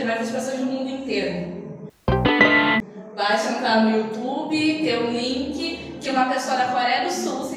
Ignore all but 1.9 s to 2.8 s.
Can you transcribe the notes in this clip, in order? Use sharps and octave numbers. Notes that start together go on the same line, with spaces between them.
B1 G4 C5
B3 D4 A4 B4
A3 F4 B4 D#5 B6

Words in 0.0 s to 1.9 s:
mas as pessoas do mundo inteiro.